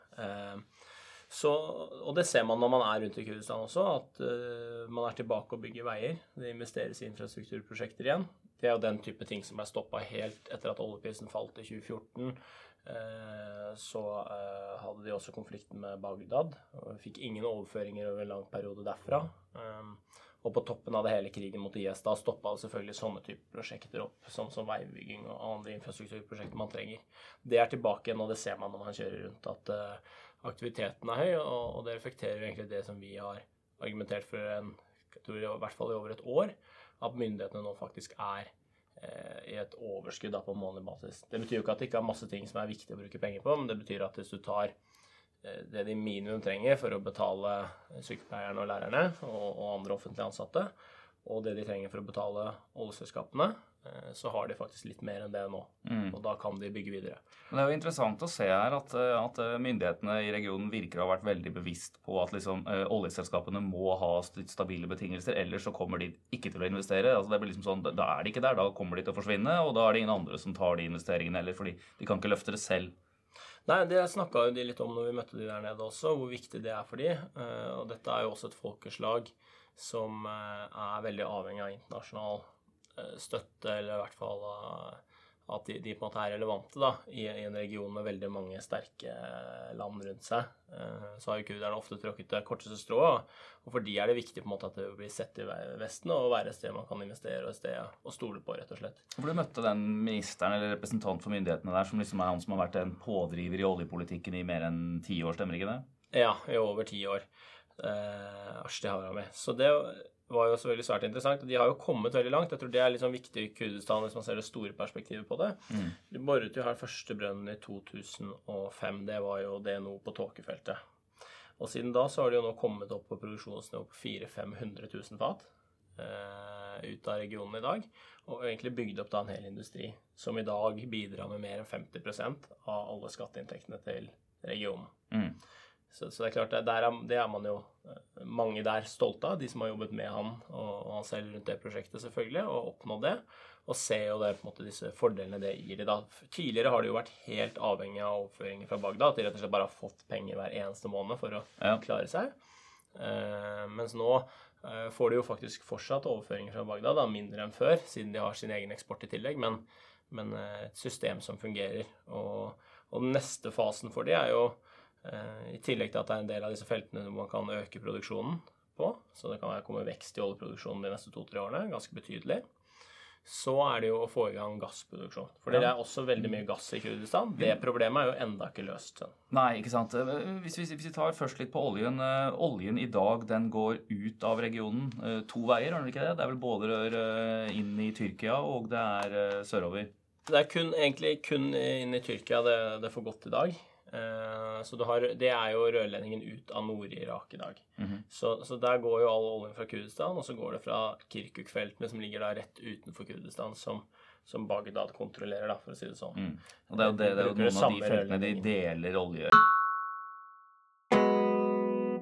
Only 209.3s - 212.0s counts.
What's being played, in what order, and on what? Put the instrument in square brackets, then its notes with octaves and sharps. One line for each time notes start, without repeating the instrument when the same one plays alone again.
[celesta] C#6 E6 F#6
[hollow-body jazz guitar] F#3 G#3 B3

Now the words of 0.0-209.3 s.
Eh, så, og det ser man når man er rundt i Kurdistan også, at eh, man er tilbake og bygger veier. Det investeres i infrastrukturprosjekter igjen. Det er jo den type ting som er stoppa helt etter at oljeprisen falt i 2014. Eh, så eh, hadde de også konflikten med Bagdad og fikk ingen overføringer over en lang periode derfra. Eh, og på toppen av det hele krigen mot IS, da stoppa selvfølgelig sånne typer prosjekter opp, som, som veibygging og andre infrastrukturprosjekter man trenger. Det er tilbake igjen, og det ser man når man kjører rundt, at aktiviteten er høy, og, det reflekterer egentlig det som vi har argumentert for en, jeg tror i hvert fall i over et år, at myndighetene nå faktisk er Eh, i et overskudd da, på månedlig basis. Det betyr jo ikke at det ikke er masse ting som er viktig å bruke penger på, men det betyr at hvis du tar eh, det de minimum trenger for å betale sykepleierne og lærerne og, og andre offentlige ansatte, og det de trenger for å betale oljeselskapene, Eh, så har de faktisk litt mer enn det nå. Mm. Og da kan de bygge videre. Men Det er jo interessant å se her at, eh, at eh, myndighetene i regionen virker å ha vært veldig bevisst på at liksom, oljeselskapene må ha stabile betingelser, ellers så kommer de ikke til å investere. Altså det blir liksom sånn, Da er de ikke der, da kommer de til å forsvinne, og da er det ingen andre som tar de investeringene heller, fordi de kan ikke løfte det selv. Nei, det snakka de litt om når vi møtte de der nede også, hvor viktig det er for de. Og dette er jo også et folkeslag som er veldig avhengig av internasjonal Eh, støtte, eller i hvert fall eh, at de, de, på en måte er relevante da, i, i, en region med veldig mange sterke eh, land rundt seg. Så har jo kurderne ofte tråkket det korteste strået. Og for de er det viktig på en måte at det blir sett i Vesten og være et sted man kan investere og et sted å stole på, rett og slett. For Du møtte den ministeren eller representant for myndighetene der som liksom er han som har vært en pådriver i oljepolitikken i mer enn ti år, stemmer ikke det? Ja, i over ti år. Eh, Ashti Harami. Så det var jo også veldig svært interessant. De har jo kommet veldig langt. Jeg tror det er sånn viktig i Kurdistan hvis man ser det store perspektivet på det. Mm. De boret jo her første brønnen i 2005. Det var jo DNO på tåkefeltet. Og siden da så har de jo nå kommet opp på produksjonsnivå på 400 000-500 000 fat eh, ut av regionen i dag. Og egentlig bygd opp da en hel industri som i dag bidrar med mer enn 50% av alle skatteinntektene til regionen. Mm. Så, så, det er klart, det er, det er, man jo eh, mange der stolte av, de som har jobbet med han og, og han selv rundt det prosjektet, selvfølgelig, og oppnådd det. Og ser jo det, på en måte, disse fordelene det gir de da. Tidligere har de jo vært helt avhengig av overføringer fra Bagdad, at de rett og slett bare har fått penger hver eneste måned for å ja. klare seg. Uh, mens nå uh, får de jo faktisk fortsatt overføringer fra Bagdad, da, mindre enn før, siden de har sin egen eksport i tillegg, men, men uh, et system som fungerer. Og, og den neste fasen for de er jo I tillegg til at det er en del av disse feltene hvor man kan øke produksjonen på. Så det kan komme vekst i oljeproduksjonen de neste to-tre årene, ganske betydelig. så er det jo å få i gang gassproduksjon. For det er også veldig mye gass i Kurdistan. Det problemet er jo enda ikke løst. Nei, ikke sant. Hvis vi, hvis vi tar først litt på oljen. Uh, oljen i dag den går ut av regionen to veier, har den ikke det? Det er vel både rør inn i Tyrkia og det er sørover? Det er kun, egentlig kun inn i Tyrkia det, det får gått i dag. Eh, så har, Det er jo rørledningen ut av Nord-Irak i dag. Mm -hmm. så, så, der går jo all oljen fra Kurdistan, og så går det fra Kirkuk-feltene, som ligger da rett utenfor Kurdistan, som, som Bagdad kontrollerer, da, for å si det sånn. Mm. Og Det er jo, det, det er jo noen av de feltene de deler olje,